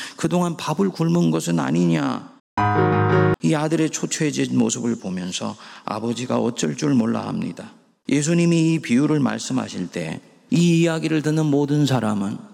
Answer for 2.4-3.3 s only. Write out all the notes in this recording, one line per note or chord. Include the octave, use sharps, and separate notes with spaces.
G#2 B5
D#3 F#3
G#2
D#3 F#3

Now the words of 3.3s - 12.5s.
이 아들의 초췌해진 모습을 보면서 아버지가 어쩔 줄 몰라 합니다. 예수님이 이 비유를 말씀하실 때 이 이야기를 듣는 모든 사람은